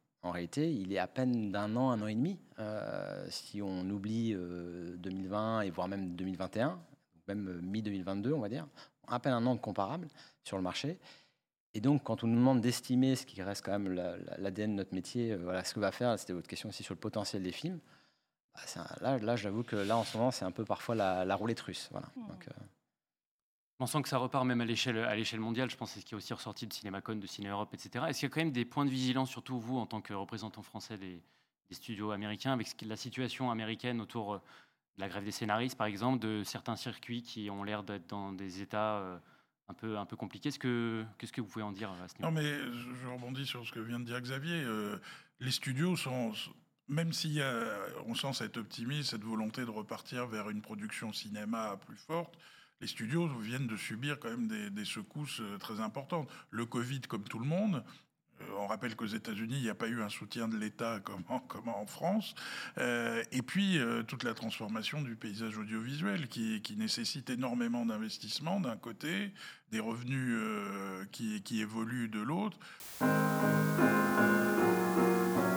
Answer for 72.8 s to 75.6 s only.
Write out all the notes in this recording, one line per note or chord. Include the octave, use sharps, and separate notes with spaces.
D#3 G#3 C4
D#3 G#3 C4
A#2 G#3 C4 F4
A#2 G#3 C4 F4
A#2 F#3 A#3 F4
A#2 F#3 A#3 F4
C3 F#3 C#4